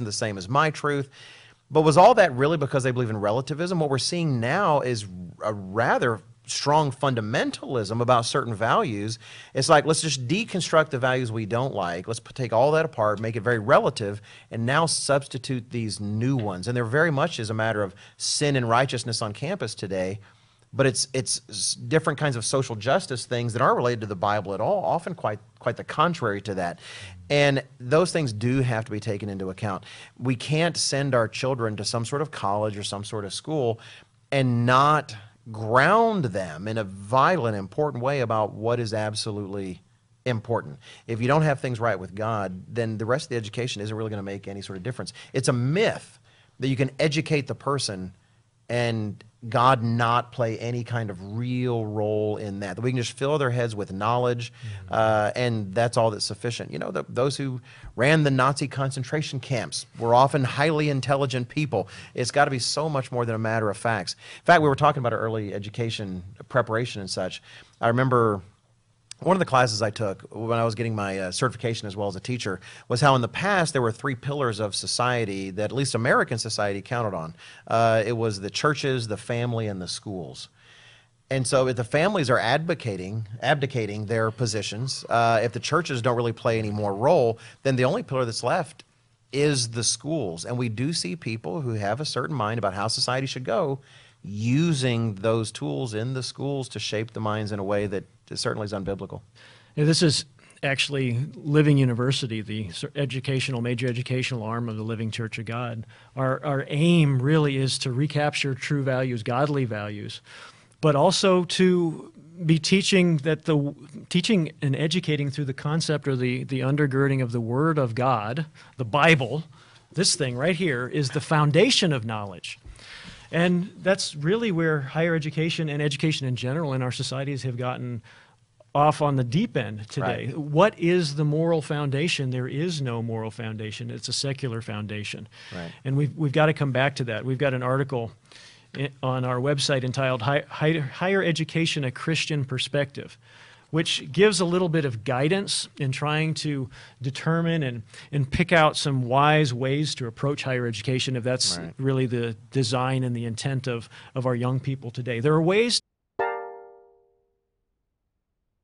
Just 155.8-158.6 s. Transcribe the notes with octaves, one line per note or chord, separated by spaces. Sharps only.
G4 A#4 D5 F5 A5 A#5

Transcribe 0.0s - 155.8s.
the same as my truth. But was all that really because they believe in relativism? What we're seeing now is a rather strong fundamentalism about certain values. It's like, let's just deconstruct the values we don't like. Let's take all that apart, make it very relative, and now substitute these new ones. And they're very much as a matter of sin and righteousness on campus today but it's it's different kinds of social justice things that aren't related to the Bible at all. Often quite quite the contrary to that, and those things do have to be taken into account. We can't send our children to some sort of college or some sort of school and not ground them in a vital and important way about what is absolutely important. If you don't have things right with God, then the rest of the education isn't really going to make any sort of difference. It's a myth that you can educate the person and God not play any kind of real role in that. That we can just fill their heads with knowledge, mm-hmm. uh, and that's all that's sufficient. You know, the, those who ran the Nazi concentration camps were often highly intelligent people. It's got to be so much more than a matter of facts. In fact, we were talking about early education preparation and such. I remember one of the classes I took when I was getting my uh, certification as well as a teacher was how in the past there were three pillars of society that at least American society counted on. Uh, it was the churches, the family, and the schools. And so if the families are advocating, abdicating their positions, uh, if the churches don't really play any more role, then the only pillar that's left is the schools. And we do see people who have a certain mind about how society should go using those tools in the schools to shape the minds in a way that certainly is unbiblical. Yeah, this is actually Living University, the educational, major educational arm of the Living Church of God. Our, our aim really is to recapture true values, godly values, but also to be teaching that the teaching and educating through the concept or the, the undergirding of the Word of God, the Bible, this thing right here is the foundation of knowledge. And that's really where higher education and education in general in our societies have gotten off on the deep end today. Right. What is the moral foundation? There is no moral foundation. It's a secular foundation. Right. And we've, we've got to come back to that. We've got an article on our website entitled Higher Education, A Christian Perspective which gives a little bit of guidance in trying to determine and, and pick out some wise ways to approach higher education if that's right. really the design and the intent of, of our young people today. There are ways